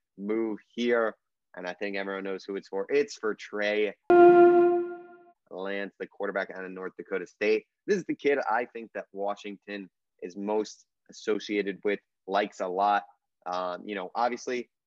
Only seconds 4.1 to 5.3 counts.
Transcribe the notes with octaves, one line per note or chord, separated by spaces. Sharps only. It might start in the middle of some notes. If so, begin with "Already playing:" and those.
Already playing: F4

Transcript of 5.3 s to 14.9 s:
Lance, the quarterback out of North Dakota State. This is the kid I think that Washington is most associated with, likes a lot. Um, you know, obviously,